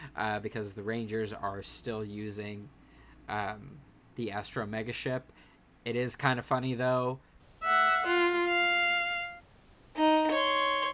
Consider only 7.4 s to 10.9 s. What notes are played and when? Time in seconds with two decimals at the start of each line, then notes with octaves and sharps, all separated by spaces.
7.64 E5 F#5
8.06 F4
8.48 F5
9.97 D#4
10.32 C#5 C6